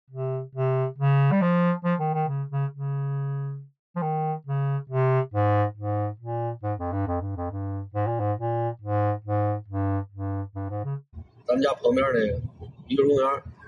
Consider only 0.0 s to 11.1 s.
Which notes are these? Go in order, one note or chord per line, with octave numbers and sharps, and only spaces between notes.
C3
C3
C#3
G3
F3
F3
D#3
D#3
C#3
C#3
C#3
F3
D#3
C#3
C3
G#2
G#2
A#2
G#2
F2
G2
F2
G2
F2
G2
G#2
A#2
G#2
A#2
G#2
G#2
G2
G2
G2
G#2
C#3